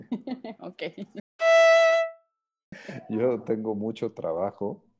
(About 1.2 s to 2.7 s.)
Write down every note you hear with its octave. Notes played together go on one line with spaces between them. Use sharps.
E5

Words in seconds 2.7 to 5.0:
Yo tengo mucho trabajo.